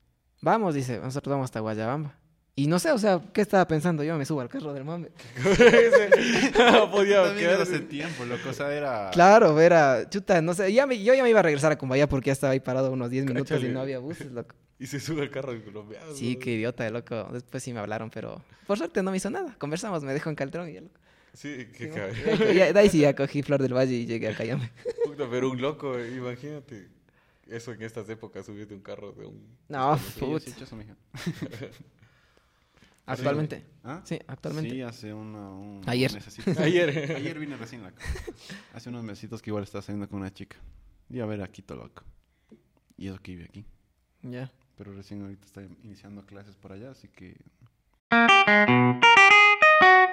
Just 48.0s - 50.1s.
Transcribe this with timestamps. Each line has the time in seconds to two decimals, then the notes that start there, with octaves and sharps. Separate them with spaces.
48.12 A#3
48.29 G4
48.47 G#3
48.68 B2
49.03 A#4
49.17 G4
49.31 G#4
49.62 D#5
49.82 F#4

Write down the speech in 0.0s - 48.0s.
Vamos, dice. Nosotros vamos hasta Guayabamba. Y no sé, o sea, ¿qué estaba pensando? Yo me subo al carro del mame. no podía También quedar. era hace tiempo, loco. O sea, era... Claro, era, chuta, no sé. Ya me- yo ya me iba a regresar a Cumbaya porque ya estaba ahí parado unos 10 minutos y no había buses, loco. Y se sube al carro de colombiano. Sí, qué idiota, loco. Después sí me hablaron, pero por suerte no me hizo nada. Conversamos, me dejó en Calderón y ya, loco. Sí, qué Sí, cabrón. ¿no? Ya- de ahí sí ya cogí Flor del Valle y llegué a Cayame. Puta, pero un loco, eh, imagínate. Eso en estas épocas, subirte un carro de un... No, Sí, yo put. sí he hecho eso, mija. Actualmente. ¿Ah? Sí, actualmente. Sí, hace una, un Ayer. Ayer. Ayer vine recién la Hace unos mesitos que igual estaba saliendo con una chica. Y a ver a Quito, loco. Y eso que vive aquí. Ya. Pero recién ahorita está iniciando clases por allá, así que...